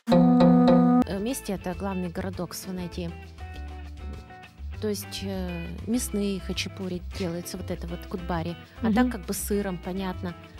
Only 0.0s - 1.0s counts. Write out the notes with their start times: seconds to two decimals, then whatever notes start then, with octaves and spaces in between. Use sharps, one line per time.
0.07 A#3
0.12 F3 B3
0.41 F3
0.68 F3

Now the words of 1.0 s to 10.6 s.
Местия это главный городок Сванетии то есть э, мясные хачапури делается, вот это вот кутбари, а угу. так как бы сыром, понятно.